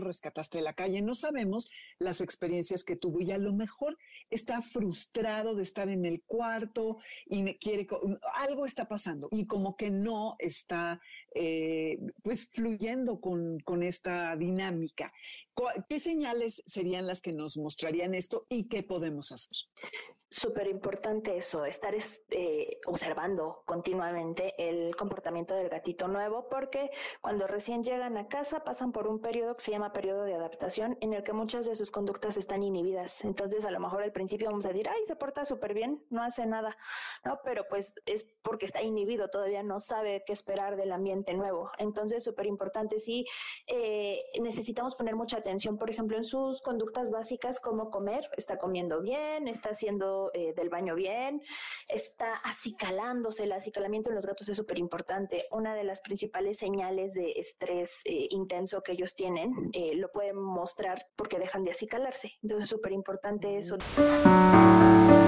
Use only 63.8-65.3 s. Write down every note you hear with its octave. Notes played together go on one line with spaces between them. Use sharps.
D4
F#3
A2
A2
D4